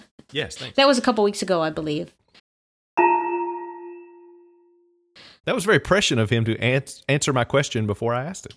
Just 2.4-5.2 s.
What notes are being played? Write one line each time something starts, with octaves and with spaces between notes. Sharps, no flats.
F4 A5 A#5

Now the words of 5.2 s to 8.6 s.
That was very prescient of him to ans- answer my question before I asked it.